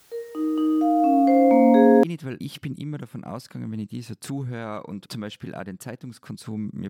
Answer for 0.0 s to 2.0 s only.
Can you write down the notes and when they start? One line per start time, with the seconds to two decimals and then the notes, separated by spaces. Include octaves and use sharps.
0.12 A#4
0.35 D#4
0.58 D#4
0.81 F5
1.04 C#4
1.27 C5
1.51 A#3
1.74 G#4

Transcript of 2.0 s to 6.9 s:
ich nicht, weil ich bin immer davon ausgegangen, wenn ich dieser zuhöre und zum Beispiel auch den Zeitungskonsum mir